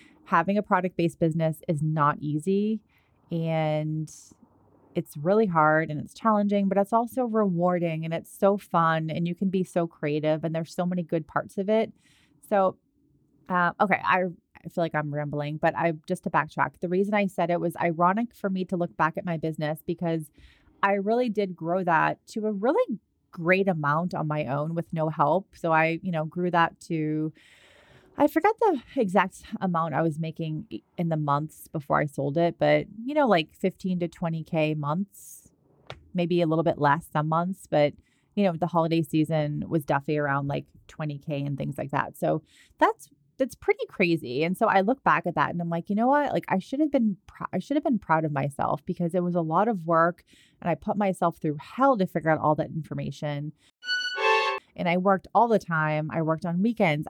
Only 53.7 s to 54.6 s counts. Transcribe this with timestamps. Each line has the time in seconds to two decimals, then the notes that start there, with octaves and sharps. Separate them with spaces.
53.86 F#6
54.17 G4 A4 C5 C#5 A5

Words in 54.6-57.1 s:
And I worked all the time. I worked on weekends.